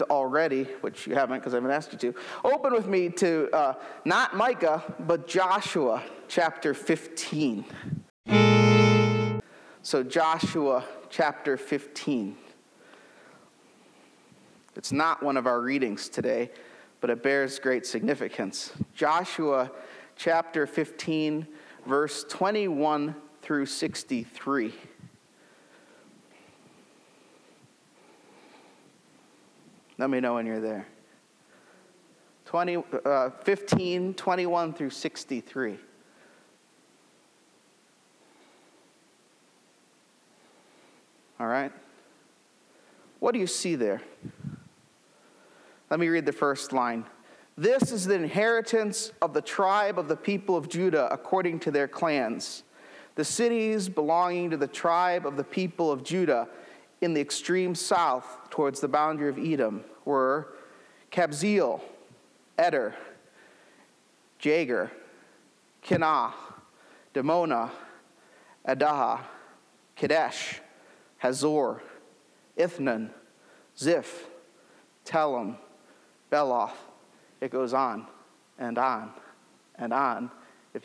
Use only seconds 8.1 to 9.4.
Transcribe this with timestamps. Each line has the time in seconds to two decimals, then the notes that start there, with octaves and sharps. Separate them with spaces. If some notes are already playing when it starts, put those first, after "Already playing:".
8.28 A#2 G#3 A4